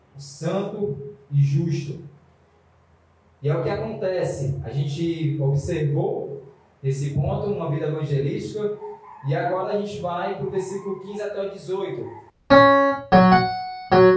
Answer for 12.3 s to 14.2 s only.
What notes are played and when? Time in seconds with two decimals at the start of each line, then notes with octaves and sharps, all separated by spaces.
12.51 C#4
13.12 F#3
13.32 F#5
13.92 F#3